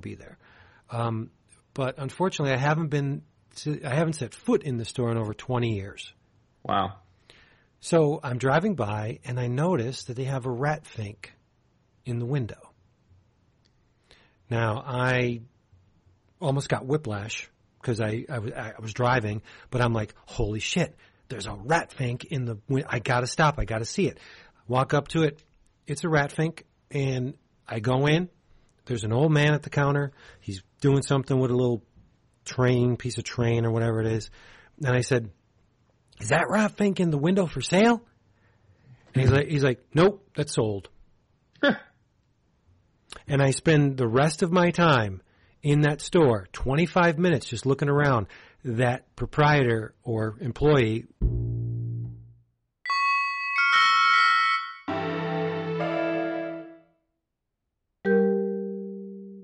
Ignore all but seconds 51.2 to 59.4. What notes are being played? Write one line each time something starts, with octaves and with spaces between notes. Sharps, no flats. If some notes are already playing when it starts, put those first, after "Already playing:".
A#1
C#6 B6
F6 C#7
E6 F#6 A#6 C#7 G7
B6
G2 E3 E4 G4 A4
E4 D5 D#5 F5
G3 G4 A#4 G6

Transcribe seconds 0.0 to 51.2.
be there, um, but unfortunately I haven't been. To, I haven't set foot in the store in over 20 years. Wow. So I'm driving by and I notice that they have a rat fink in the window. Now I almost got whiplash because I, I, I, was driving, but I'm like, holy shit, there's a rat fink in the window. I gotta stop. I gotta see it. Walk up to it. It's a rat fink and I go in. There's an old man at the counter. He's doing something with a little train, piece of train or whatever it is. And I said, is that rat fink in the window for sale? And he's like, he's like, nope, that's sold. and I spend the rest of my time in that store, 25 minutes just looking around. That proprietor or employee,